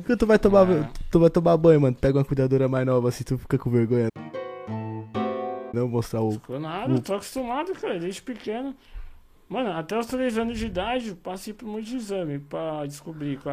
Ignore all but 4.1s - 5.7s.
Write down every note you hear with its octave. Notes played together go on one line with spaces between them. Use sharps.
D#3 A#3
F#4 B4 C5
A2 E5 A5
A3 B3 C4 F#4 G4 C5